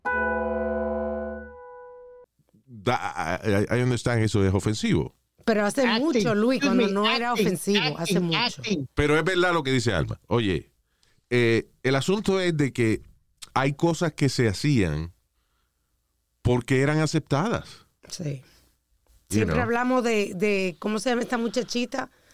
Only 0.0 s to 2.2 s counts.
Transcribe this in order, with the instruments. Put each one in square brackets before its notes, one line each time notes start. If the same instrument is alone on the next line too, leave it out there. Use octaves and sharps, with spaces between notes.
[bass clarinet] D2 [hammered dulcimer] B4 G#5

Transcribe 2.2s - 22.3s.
that- I, I understand eso es ofensivo. Pero hace Acting. mucho, Luis, cuando me, no era acting, ofensivo, hace mucho. acting. Pero es verdad lo que dice Alma. Oye, eh, el asunto es de que hay cosas que se hacían porque eran aceptadas. Sí. You Siempre know. hablamos de, de, ¿cómo se llama esta muchachita?